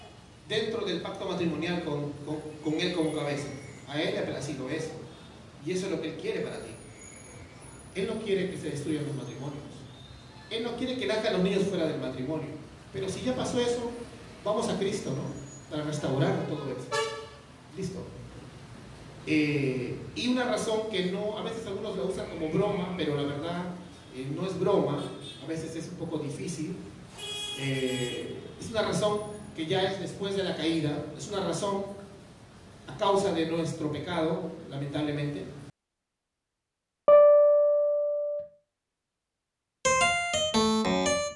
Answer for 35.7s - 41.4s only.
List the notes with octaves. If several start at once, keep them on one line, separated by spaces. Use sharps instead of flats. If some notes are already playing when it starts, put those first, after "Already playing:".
D5
C5
F5
D#5
A3
F#2
D5